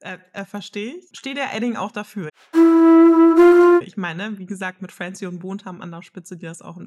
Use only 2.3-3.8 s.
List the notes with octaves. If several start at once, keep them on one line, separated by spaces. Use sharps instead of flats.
E4
F4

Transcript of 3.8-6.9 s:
Ich meine, wie gesagt, mit Francie und Bontham an der Spitze, die das auch im